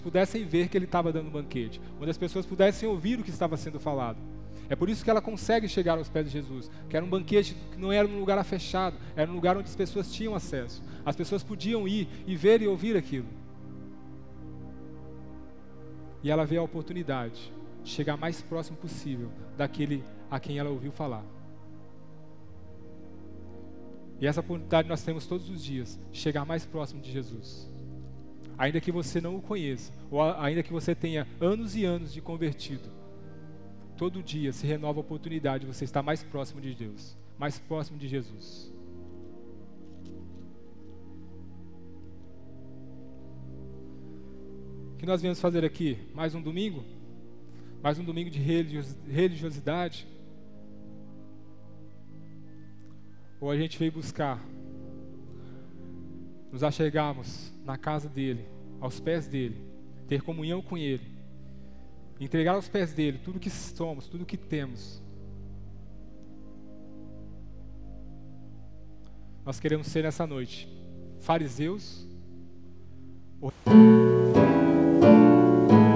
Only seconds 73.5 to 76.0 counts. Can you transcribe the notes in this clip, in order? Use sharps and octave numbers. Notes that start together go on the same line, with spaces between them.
B2 F#3 A3
E2 C#3 E3 G3 C4
B2 F#3 A3 D4 F4
A2 E3 G#3 B3